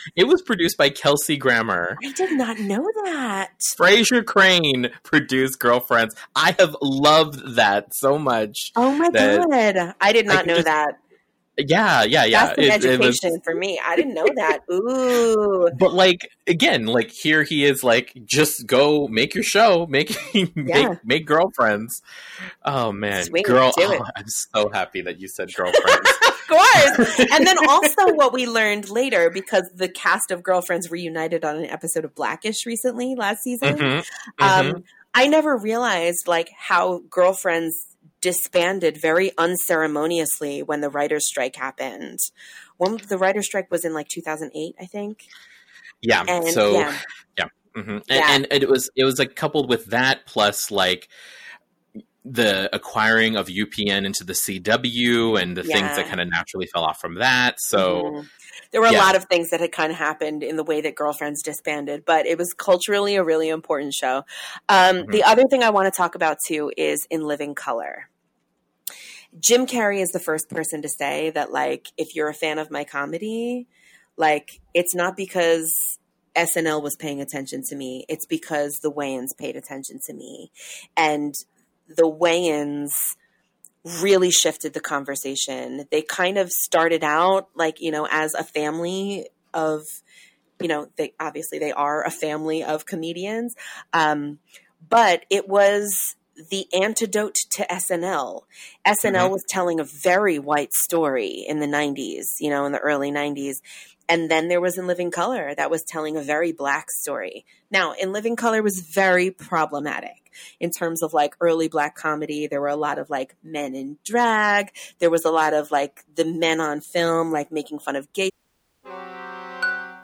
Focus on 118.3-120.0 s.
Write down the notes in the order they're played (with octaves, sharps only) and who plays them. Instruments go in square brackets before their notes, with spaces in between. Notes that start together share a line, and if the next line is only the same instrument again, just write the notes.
[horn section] F#3 C4 G4
[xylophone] F#6